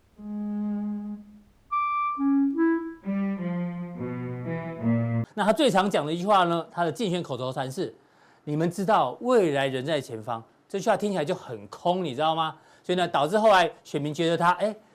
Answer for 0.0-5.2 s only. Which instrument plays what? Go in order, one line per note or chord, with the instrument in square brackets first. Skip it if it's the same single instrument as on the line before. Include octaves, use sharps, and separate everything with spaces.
[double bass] G#3
[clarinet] D6
C#4
E4
[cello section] G3
F3
B2
E3
A#2